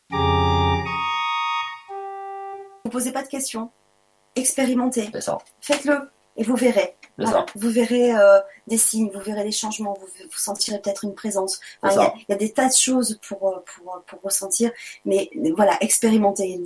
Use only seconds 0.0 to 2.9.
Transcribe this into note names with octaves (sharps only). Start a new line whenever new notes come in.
F2 C#3 G4 G#4 A#5 D6
A#5 C#6 D#6
G4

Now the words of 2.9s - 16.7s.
vous posez pas de questions. Expérimentez. Faites-le et vous verrez. Voilà. Vous verrez euh, des signes, vous verrez des changements, vous, vous sentirez peut-être une présence. Enfin, il, y a, y des tas de choses pour, euh, pour, euh, pour ressentir, mais voilà, expérimentez. Ne